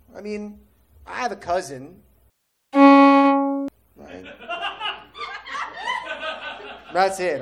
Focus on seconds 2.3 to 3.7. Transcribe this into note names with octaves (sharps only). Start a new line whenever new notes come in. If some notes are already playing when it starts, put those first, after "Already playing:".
C#4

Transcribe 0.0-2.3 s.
I mean, I have a cousin,